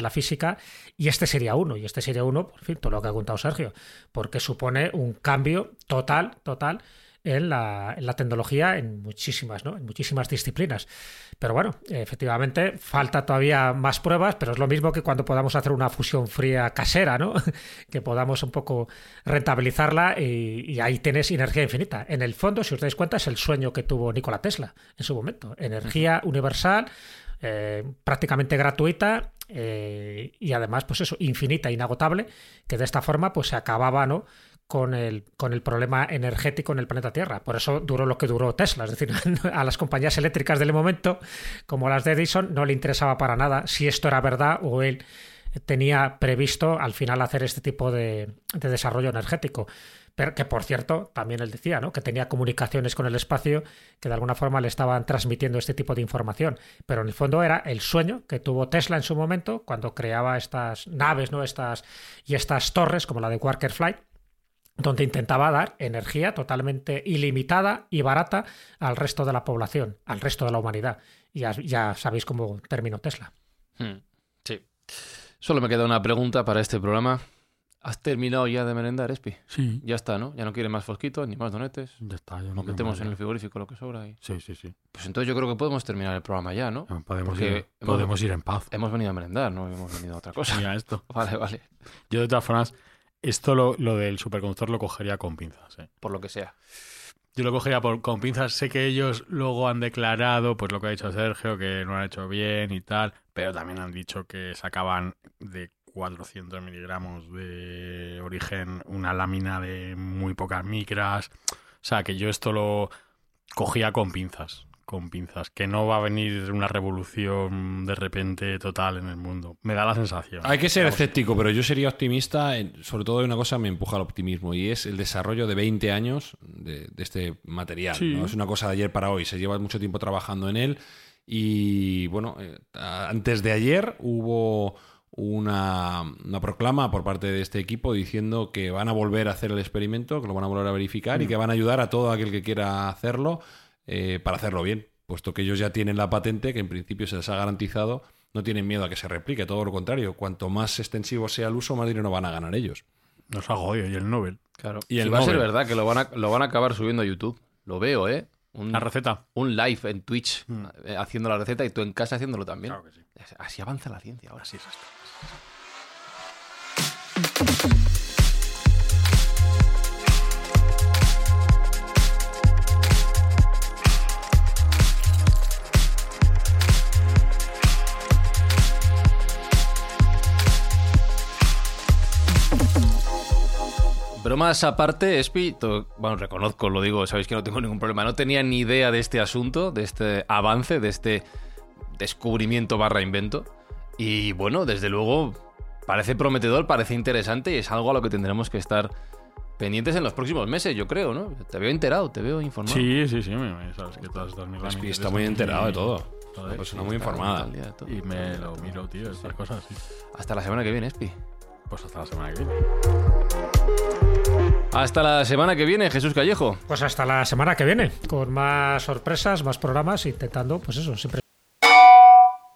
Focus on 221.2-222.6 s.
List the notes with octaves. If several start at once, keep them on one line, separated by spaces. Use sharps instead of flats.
F#5 B5 D6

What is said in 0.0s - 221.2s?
la física, y este sería uno, y este sería uno, por fin, todo lo que ha contado Sergio, porque supone un cambio total, total en la, en la tecnología en muchísimas, ¿no? En muchísimas disciplinas. Pero bueno, efectivamente, falta todavía más pruebas, pero es lo mismo que cuando podamos hacer una fusión fría casera, ¿no? que podamos un poco rentabilizarla y, y ahí tienes energía infinita. En el fondo, si os dais cuenta, es el sueño que tuvo Nikola Tesla en su momento. Energía universal, eh, prácticamente gratuita eh, y además, pues eso, infinita, inagotable, que de esta forma pues se acababa, ¿no? Con el, con el problema energético en el planeta Tierra. Por eso duró lo que duró Tesla. Es decir, a las compañías eléctricas del momento, como las de Edison, no le interesaba para nada si esto era verdad o él tenía previsto al final hacer este tipo de, de desarrollo energético. Pero que, por cierto, también él decía, ¿no? Que tenía comunicaciones con el espacio que de alguna forma le estaban transmitiendo este tipo de información. Pero en el fondo era el sueño que tuvo Tesla en su momento cuando creaba estas naves, ¿no? Estas, y estas torres, como la de Walker Flight, donde intentaba dar energía totalmente ilimitada y barata al resto de la población, al resto de la humanidad. Y ya, ya sabéis cómo terminó Tesla. Hmm, Sí. Solo me queda una pregunta para este programa. ¿Has terminado ya de merendar, Espi? Sí. Ya está, ¿no? Ya no quieres más fosquitos ni más donetes. Ya está, yo no quiero metemos más en el ya. frigorífico lo que sobra y... Sí, sí, sí. Pues entonces yo creo que podemos terminar el programa ya, ¿no? Ah, Podemos, Porque ir, hemos- ir en paz. Hemos venido a merendar, no hemos venido a otra cosa. Mira esto. Vale, vale. Yo, de todas formas, esto lo, lo del superconductor lo cogería con pinzas. ¿eh? Por lo que sea. Yo lo cogería por, con pinzas. Sé que ellos luego han declarado, pues lo que ha dicho Sergio, que no lo han hecho bien y tal, pero también han dicho que sacaban de 400 miligramos de origen una lámina de muy pocas micras. O sea, que yo esto lo cogía con pinzas. Con pinzas. Que no va a venir una revolución de repente total en el mundo. Me da la sensación. Hay que ser escéptico, pero yo sería optimista. en- sobre todo, una cosa me empuja al optimismo y es el desarrollo de 20 años de, de este material. Sí. ¿no? Es una cosa de ayer para hoy. Se lleva mucho tiempo trabajando en él. Y bueno, eh, antes de ayer hubo una, una proclama por parte de este equipo diciendo que van a volver a hacer el experimento, que lo van a volver a verificar y que van a ayudar a todo aquel que quiera hacerlo eh, para hacerlo bien, puesto que ellos ya tienen la patente, que en principio se les ha garantizado, no tienen miedo a que se replique, todo lo contrario, cuanto más extensivo sea el uso, más dinero van a ganar ellos. Nos ha jodido. Y el Nobel. Claro. Y el va a ser verdad que lo van, a, lo van a acabar subiendo a YouTube. Lo veo, ¿eh? Un, La receta. un live en Twitch eh, haciendo la receta y tú en casa haciéndolo también. Claro que sí. Así avanza la ciencia ahora. Así es esto. Bromas aparte, Espi, bueno, reconozco, lo digo, sabéis que no tengo ningún problema. No tenía ni idea de este asunto, de este avance, de este descubrimiento barra invento. Y bueno, desde luego, parece prometedor, parece interesante y es algo a lo que tendremos que estar pendientes en los próximos meses, yo creo, ¿no? Te veo enterado, te veo informado. Sí, sí, sí. me- sabes que todas estas me Espi está muy enterado de todo. Una persona muy informada. Al día de todo. Y me lo miro, tío, estas cosas, sí. Hasta la semana que viene, Espi. Pues hasta la semana que viene. Hasta la semana que viene, Jesús Callejo. Pues hasta la semana que viene, con más sorpresas, más programas, intentando, pues eso, siempre